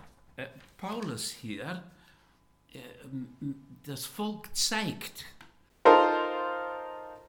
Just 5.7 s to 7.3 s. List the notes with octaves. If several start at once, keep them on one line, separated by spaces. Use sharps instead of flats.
D#4 F4 A4 A#4 C5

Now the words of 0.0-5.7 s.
äh, Paulus hier äh, das Volk zeigt,